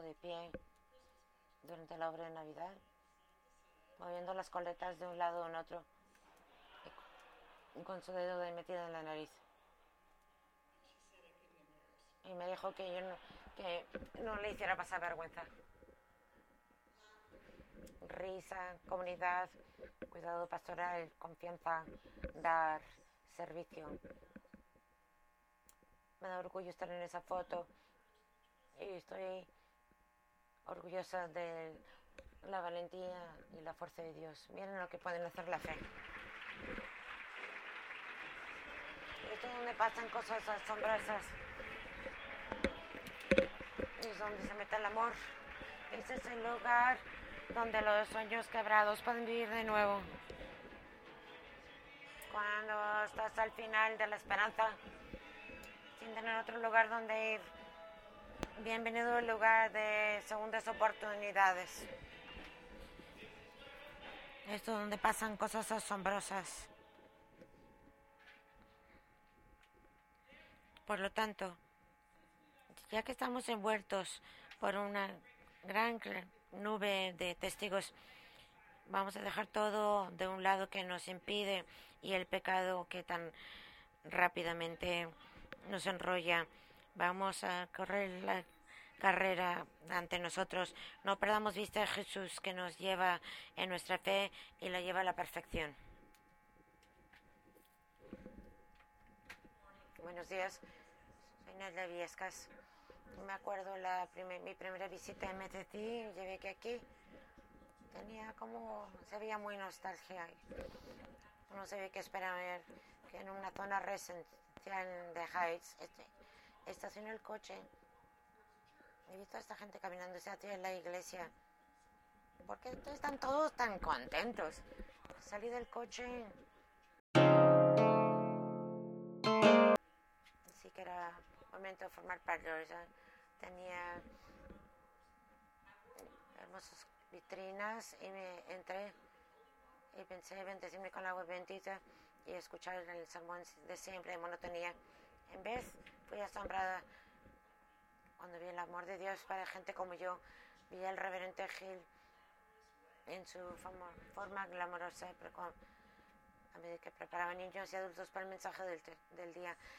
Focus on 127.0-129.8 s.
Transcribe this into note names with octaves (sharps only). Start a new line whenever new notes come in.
C#3 F3 C4 D#4
A3
A3 C6
G#3 A#3 C5 D5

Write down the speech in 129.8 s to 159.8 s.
Así que era momento de formar parte. Tenía hermosas vitrinas y me entré y pensé bendecirme con la agua bendita y escuchar el sermón de siempre de monotonía. En vez, fui asombrada cuando vi el amor de Dios para gente como yo. Vi al reverente Gil en su forma, forma glamorosa, a medida que preparaba niños y adultos para el mensaje del, día.